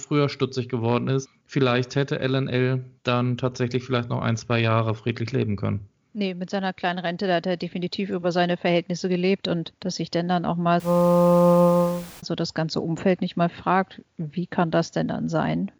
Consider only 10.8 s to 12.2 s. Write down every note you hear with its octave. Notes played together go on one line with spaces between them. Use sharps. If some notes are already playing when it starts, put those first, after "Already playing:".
F3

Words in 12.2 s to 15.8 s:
so das ganze Umfeld nicht mal fragt, wie kann das denn dann sein?